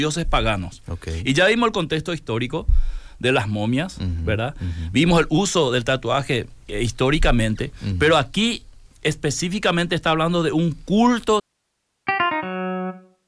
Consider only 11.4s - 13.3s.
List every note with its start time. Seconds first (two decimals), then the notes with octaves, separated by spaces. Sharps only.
12.08 G4
12.20 F4
12.31 D#4
12.43 F#3